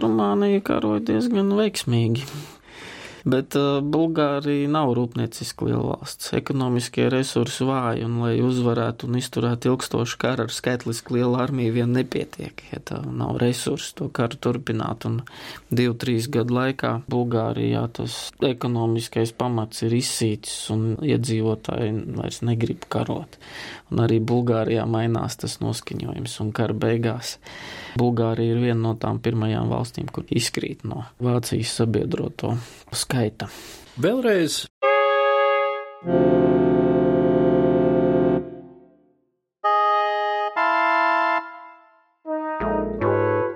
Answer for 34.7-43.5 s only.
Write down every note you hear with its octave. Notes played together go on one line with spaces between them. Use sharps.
G#4 C#5
D2 C3 F3
G#4 D#5
E4 F5 A5 C6
D#4
A#1 G#3 A4 E5
G#2 F4 G4 A4 B4 C#5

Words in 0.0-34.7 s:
Rumāniju karoja diezgan veiksmīgi. Bet uh, Bulgārija nav rūpnieciski liela valsts. Ekonomiskie resursi vāji, un, lai uzvarētu un izturētu ilgstošu karu ar skaitliski lielu armiju, vien nepietiek, ja tā nav resursi to karu turpināt. Un divu, trīs gadu laikā Bulgārijā tas ekonomiskais pamats ir izsīcis, un iedzīvotāji vairs negrib karot. Un arī Bulgārijā mainās tas noskaņojums, un kara beigās Bulgārija ir viena no tām pirmajām valstīm, kur izkrīt no Vācijas sabiedroto skaita. Vēlreiz